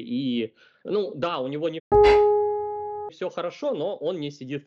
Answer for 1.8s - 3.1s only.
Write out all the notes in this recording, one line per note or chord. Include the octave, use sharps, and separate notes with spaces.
G#4